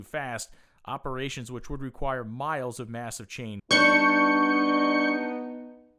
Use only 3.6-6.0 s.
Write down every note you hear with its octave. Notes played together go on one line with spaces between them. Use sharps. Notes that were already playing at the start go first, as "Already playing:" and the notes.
G3 B3 D4 D#4 C#6 G6 C#7